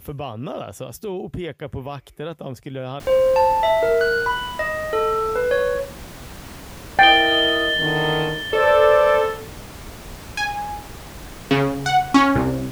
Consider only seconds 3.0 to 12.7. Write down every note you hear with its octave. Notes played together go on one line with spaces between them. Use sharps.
C5
A5
E5
A#4
F#6
B5
D#5
A4
B4
C#5
E4 A#4 D#5 G5 A6 G7
E2 D3 D#3
A4 B4 C5 D5
G#5
C#3
F#5
C#4
C2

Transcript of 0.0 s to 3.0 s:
förbannad alltså. Stod och pekade på vakter att de skulle,